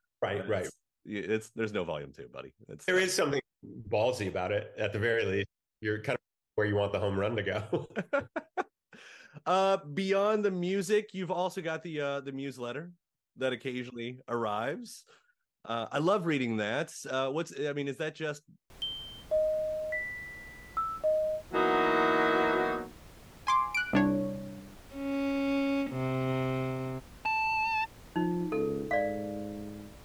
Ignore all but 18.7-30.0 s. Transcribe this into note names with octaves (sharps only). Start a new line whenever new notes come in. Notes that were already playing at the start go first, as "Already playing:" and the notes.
G7
D#5
B6
E6
D#5
E3 F#3 A#3 B3 D#4 F#4
G#5 C6 D6
F#6 D7
C2 D4 C#5
C#4
C3
A5
F3 D#4
C#2 A4
G#2 D5 F5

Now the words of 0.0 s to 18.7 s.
Right right. it's, it's, there's no volume two buddy. It's there is something ballsy about it at the very least. You're kind of where you want the home run to go. Uh beyond the music you've also got the uh the newsletter that occasionally arrives. Uh i love reading that. Uh what's i mean is that just